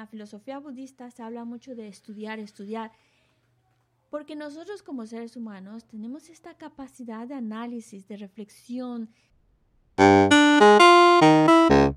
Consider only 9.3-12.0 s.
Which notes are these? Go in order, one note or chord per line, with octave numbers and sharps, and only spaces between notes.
G2
D4
G#3
F4
D#3
E4
C#2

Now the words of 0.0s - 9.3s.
la filosofía budista se habla mucho de estudiar, estudiar, porque nosotros como seres humanos tenemos esta capacidad de análisis, de reflexión,